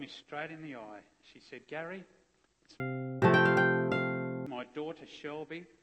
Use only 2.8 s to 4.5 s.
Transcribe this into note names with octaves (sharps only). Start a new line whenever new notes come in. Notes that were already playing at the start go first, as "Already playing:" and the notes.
Already playing: C3 F5
C3 F3 A3
G5
F5
G5
F5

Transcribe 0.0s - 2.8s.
me straight in the eye. She said, Gary, it's